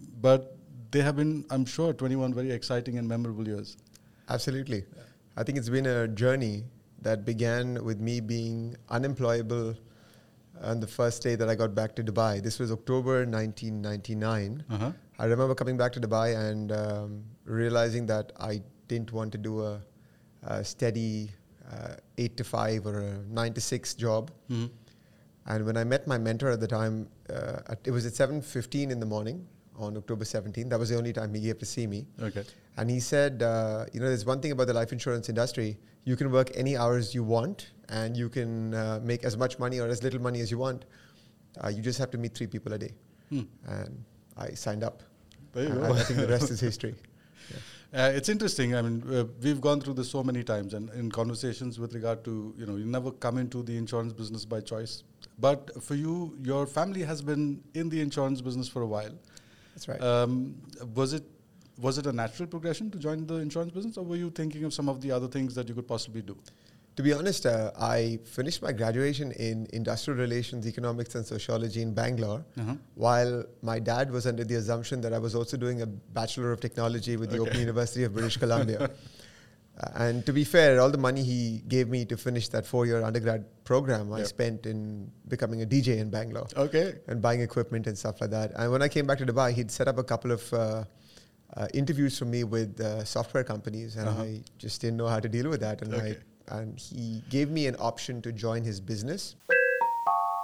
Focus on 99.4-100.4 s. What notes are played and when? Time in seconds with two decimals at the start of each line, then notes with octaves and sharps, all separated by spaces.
99.49 B4 C5 G6 G#6 B6 E7
99.81 A#5
100.07 F5 G5 A5 C#6 D#6